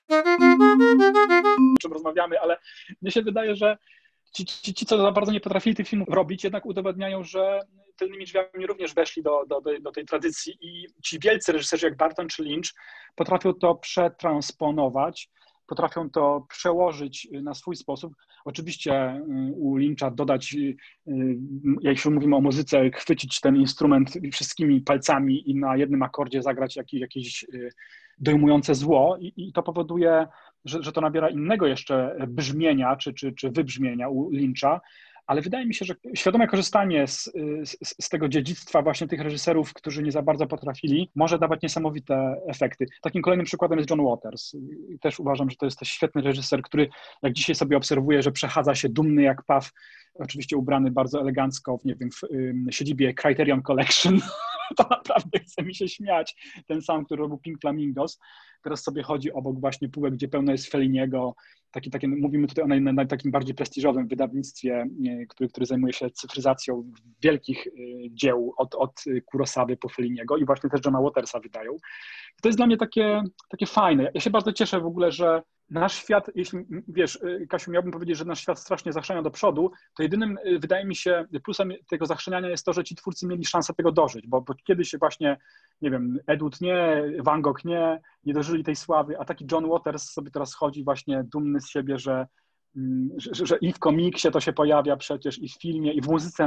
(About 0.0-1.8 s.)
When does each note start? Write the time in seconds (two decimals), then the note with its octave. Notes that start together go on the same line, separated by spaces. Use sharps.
0.09 D#4
0.23 F4
0.38 C4 F4
0.58 G#4
0.78 A#4
0.98 G4
1.13 G#4
1.28 F4
1.43 G#4
1.57 C4